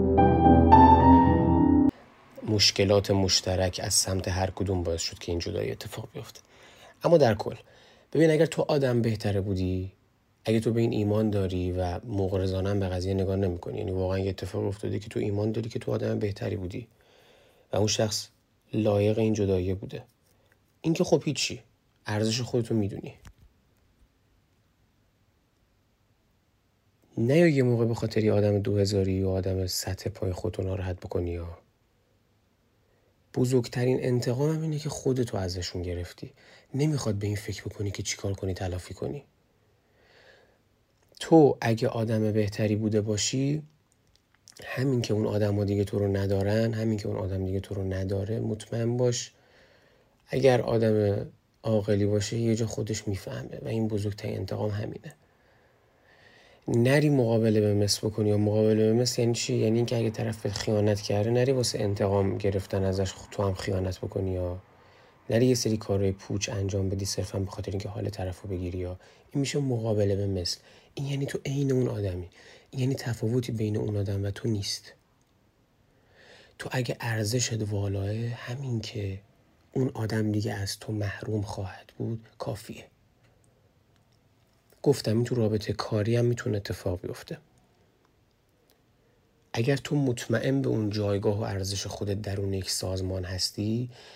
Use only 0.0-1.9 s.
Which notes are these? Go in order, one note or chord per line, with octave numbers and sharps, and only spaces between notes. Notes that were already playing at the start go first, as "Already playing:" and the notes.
Already playing: E2 C3 G3
E3 G5
E2 G5
C3 A5
F2 A#5
E3
D4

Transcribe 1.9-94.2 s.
مشکلات مشترک از سمت هر کدوم باعث شد که این جدایی اتفاق بیفته. اما در کل ببین اگر تو آدم بهتره بودی اگه تو به این ایمان داری و مغرضانه به قضیه نگاه نمی‌کنی یعنی واقعا یه اتفاق افتاده که تو ایمان داری که تو آدم بهتری بودی. و اون شخص لایق این جدایی بوده. این که خب هیچی. ارزش خودتو می‌دونی. نه یه موقع به خاطر آدم دو هزاری یا آدم سطح پای خودتو ناراحت بکنی یا؟ بزرگترین انتقام هم اینه که خودتو ازشون گرفتی. نمی‌خواد به این فکر بکنی که چیکار کنی تلافی کنی. تو اگه آدم بهتری بوده باشی همین که اون آدم ها دیگه تو رو ندارن همین که اون آدم دیگه تو رو نداره مطمئن باش. اگر آدم عاقلی باشه یه جا خودش می‌فهمه و این بزرگترین انتقام همینه. نری مقابله به مثل بکنی یا مقابله به مثل یعنی چی؟ یعنی اینکه اگه طرف خیانت کرده نری واسه انتقام گرفتن ازش تو هم خیانت بکنی یا نری یه سری کارهای پوچ انجام بدی صرفا به خاطر اینکه حال طرف رو بگیری یا این میشه مقابله به مثل. این یعنی تو عین اون آدمی. این یعنی تفاوتی بین اون آدم و تو نیست. تو اگه ارزشت والاه همین که اون آدم دیگه از تو محروم خواهد بود کافیه. گفتم این تو رابطه کاری هم می‌تونه اتفاق بیفته. اگر تو مطمئن به اون جایگاه و ارزش خودت درون یک سازمان هستی